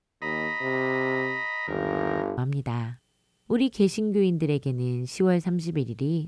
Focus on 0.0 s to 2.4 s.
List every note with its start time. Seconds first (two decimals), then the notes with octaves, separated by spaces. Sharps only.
0.22 D#2 D#5 A#5 B5
0.61 C3
1.68 G1 D#2 A#4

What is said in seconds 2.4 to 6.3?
합니다. 우리 개신교인들에게는 10월 31일이